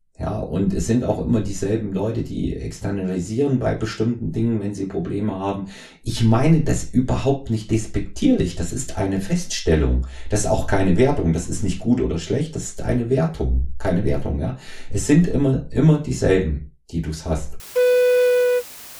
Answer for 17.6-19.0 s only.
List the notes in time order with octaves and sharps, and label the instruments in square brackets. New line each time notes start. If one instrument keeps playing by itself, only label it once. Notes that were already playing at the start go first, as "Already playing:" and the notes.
[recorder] B4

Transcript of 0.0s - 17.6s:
Ja, und es sind auch immer dieselben Leute, die externalisieren bei bestimmten Dingen, wenn sie Probleme haben. Ich meine das überhaupt nicht despektierlich. Das ist eine Feststellung. Das ist auch keine Wertung. Das ist nicht gut oder schlecht. Das ist eine Wertung. Keine Wertung, ja. Es sind immer, immer dieselben, die du hast.